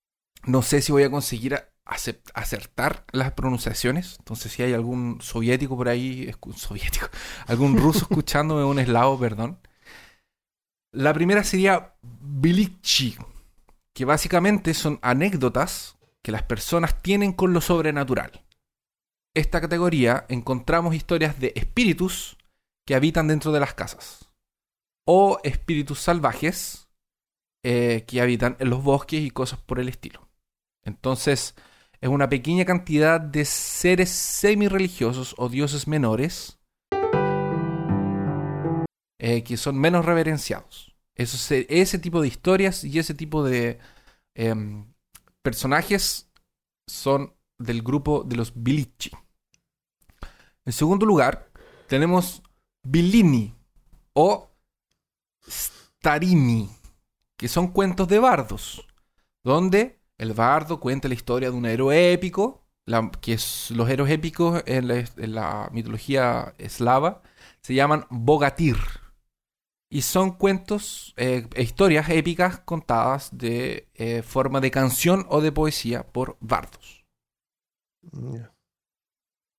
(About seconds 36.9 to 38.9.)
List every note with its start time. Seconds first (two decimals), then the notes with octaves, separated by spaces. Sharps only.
36.92 G4
37.03 A4
37.13 G1 G4 B4
37.51 E3
37.89 G2
38.27 G1
38.64 E3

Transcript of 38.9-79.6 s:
eh, que son menos reverenciados. Eso se- ese tipo de historias y ese tipo de em, personajes son del grupo de los Bilichi. En segundo lugar, tenemos Bilini o Starini, que son cuentos de bardos, donde el bardo cuenta la historia de un héroe épico, que es, los héroes épicos en la, en la mitología eslava se llaman Bogatir. Y son cuentos, eh, e historias épicas contadas de eh, forma de canción o de poesía por bardos.